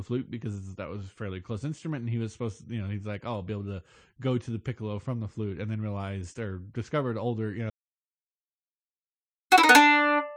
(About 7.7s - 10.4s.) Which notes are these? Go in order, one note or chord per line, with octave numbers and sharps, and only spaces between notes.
F#4
E4
D#4
B3
D4